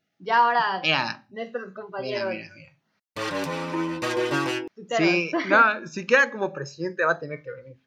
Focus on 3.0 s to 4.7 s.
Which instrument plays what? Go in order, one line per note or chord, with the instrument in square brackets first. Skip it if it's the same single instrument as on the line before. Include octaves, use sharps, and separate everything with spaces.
[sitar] G#2
F#2
E2
[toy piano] E4
[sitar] A#2
[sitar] A#2 [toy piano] F#4
[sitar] C#3 [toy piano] E4
[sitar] B2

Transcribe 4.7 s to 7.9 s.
Sí, no, si queda como presidente va a tener que venir.